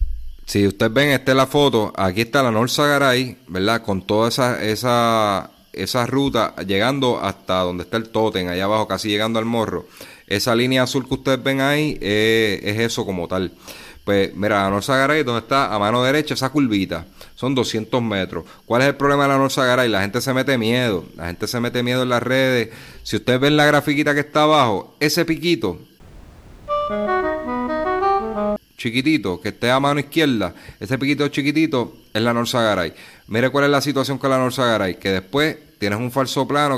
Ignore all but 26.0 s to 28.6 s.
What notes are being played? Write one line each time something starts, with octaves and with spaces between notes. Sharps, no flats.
D5
G#3
F#4
D#4
B3
D#4
F#4
G4
A3
G#3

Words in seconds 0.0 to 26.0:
si ustedes ven, esta es la foto, aquí está la Norsa Garay, ¿verdad? Con toda esa, esa, esa ruta llegando hasta donde está el Totem, allá abajo, casi llegando al morro. Esa línea azul que ustedes ven ahí eh, es eso como tal. Pues mira, la Norsa Garay, donde está a mano derecha esa curvita, son 200 metros. ¿Cuál es el problema de la Norsa Garay? La gente se mete miedo, la gente se mete miedo en las redes. Si ustedes ven la grafiquita que está abajo, ese piquito